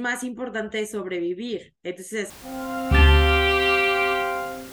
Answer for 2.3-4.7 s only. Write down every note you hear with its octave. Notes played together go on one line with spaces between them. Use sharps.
C4 F5
D2 G4 A5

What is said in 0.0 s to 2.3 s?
más importante sobrevivir. Entonces